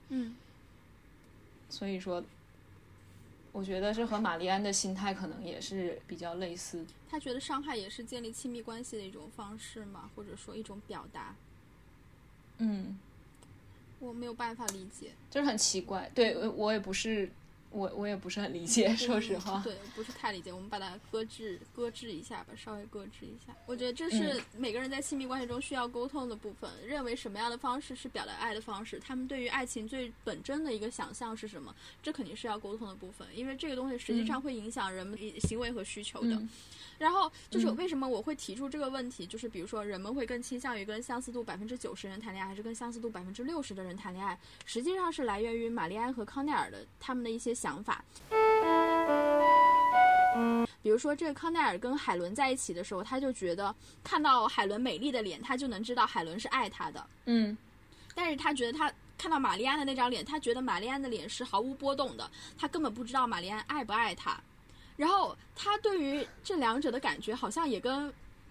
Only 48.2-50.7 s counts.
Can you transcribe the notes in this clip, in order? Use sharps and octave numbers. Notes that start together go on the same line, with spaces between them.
A4
E4
D4
B5
F#5
A#3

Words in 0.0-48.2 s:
嗯，所以说，我觉得这和玛丽安的心态可能也是比较类似。她觉得伤害也是建立亲密关系的一种方式嘛，或者说一种表达。嗯，我没有办法理解，就是很奇怪。对我我也不是，我我也不是很理解，说实话。对，不是太理解。我们把它搁置搁置一下吧，稍微搁置一下。我觉得这是每个人在亲密关系中需要沟通的部分。认为什么样的方式是表达爱的方式，他们对于爱情最本真的一个想象是什么，这肯定是要沟通的部分，因为这个东西实际上会影响人们行为和需求的。嗯然后就是嗯为什么我会提出这个问题，就是比如说人们会更倾向于跟相似度百分之九十人谈恋爱，还是跟相似度百分之六十的人谈恋爱，实际上是来源于玛丽安和康奈尔的他们的一些想法。